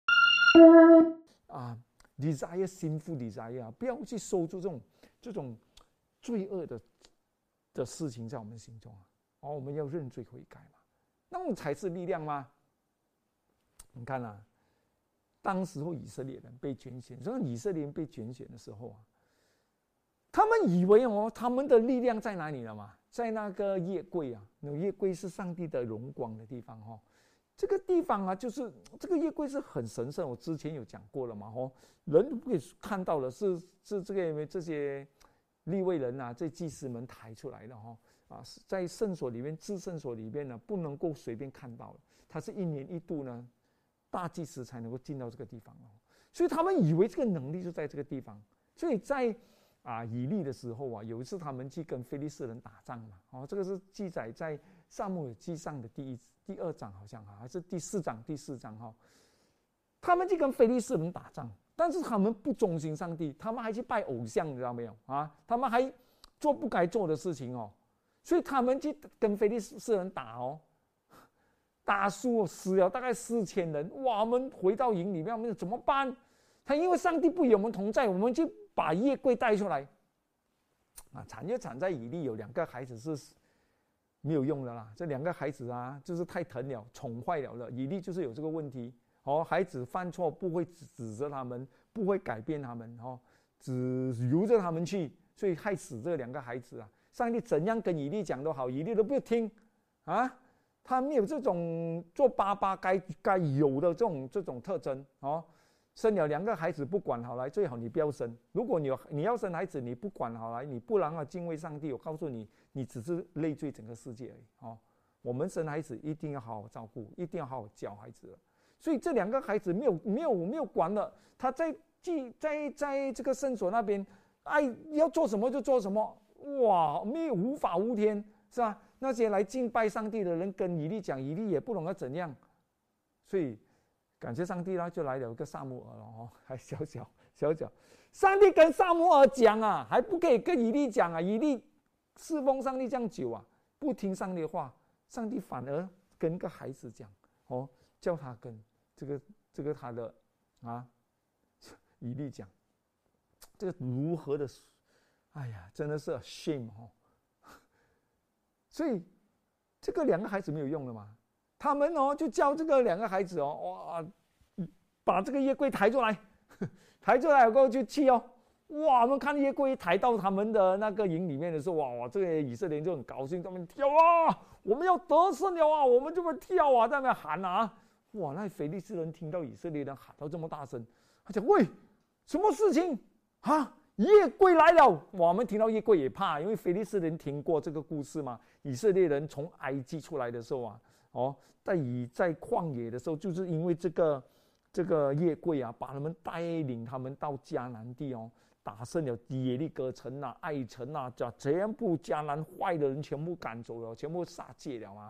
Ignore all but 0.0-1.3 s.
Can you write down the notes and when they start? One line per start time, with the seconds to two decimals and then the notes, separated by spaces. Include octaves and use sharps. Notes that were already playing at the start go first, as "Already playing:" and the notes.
0.08 F6
0.55 E4